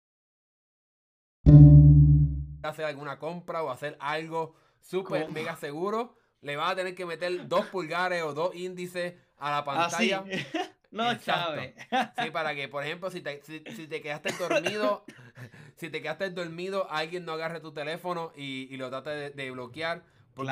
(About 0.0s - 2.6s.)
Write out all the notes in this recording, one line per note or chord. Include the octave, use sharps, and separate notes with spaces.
C#2 D3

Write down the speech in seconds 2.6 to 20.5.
hacer alguna compra o hacer algo súper mega seguro, le vas a tener que meter dos pulgares o dos índices a la ah, pantalla. No, Chávez. Sí, para que, por ejemplo, si te, si, te quedaste dormido, si te quedaste dormido, alguien no agarre tu teléfono y, lo trate de, bloquear. Porque